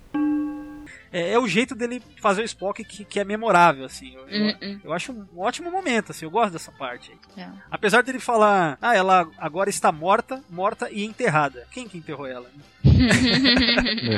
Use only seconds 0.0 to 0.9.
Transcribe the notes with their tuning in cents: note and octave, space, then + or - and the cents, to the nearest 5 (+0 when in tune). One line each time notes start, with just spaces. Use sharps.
D4 +25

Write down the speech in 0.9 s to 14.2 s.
É, é o jeito dele fazer o Spock que, que é memorável, assim. Eu, eu- Uhum. eu acho um ótimo momento, assim, eu gosto dessa parte aí. É. Apesar dele falar, ah, ela agora está morta, morta e enterrada. Quem que enterrou ela? né?